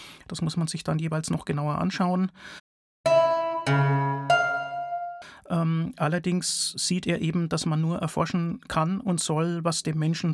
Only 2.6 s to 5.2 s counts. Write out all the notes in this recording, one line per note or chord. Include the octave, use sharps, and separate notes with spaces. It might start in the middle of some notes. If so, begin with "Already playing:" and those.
E4
C#3
F5